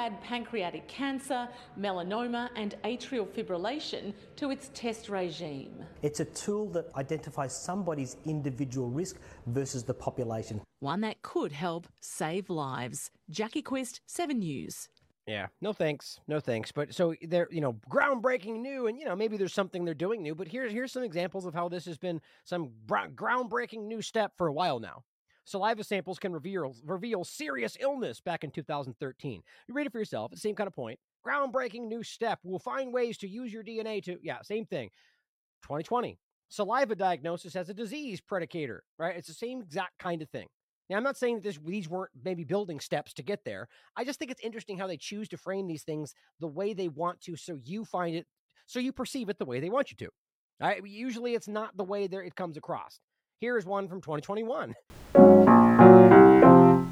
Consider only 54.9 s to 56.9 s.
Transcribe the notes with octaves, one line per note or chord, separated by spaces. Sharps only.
G#2 F#3 C#4
A#1
A#2 F#3
C2
C3 F3 C4